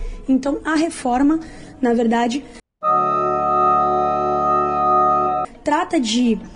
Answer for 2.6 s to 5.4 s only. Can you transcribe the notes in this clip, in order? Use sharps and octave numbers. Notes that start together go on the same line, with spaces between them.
D2 F#3 D#5 D#6 E6